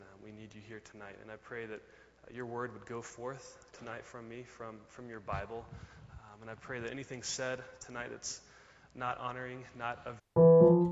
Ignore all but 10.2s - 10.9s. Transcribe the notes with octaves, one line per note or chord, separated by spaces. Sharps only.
E3
F3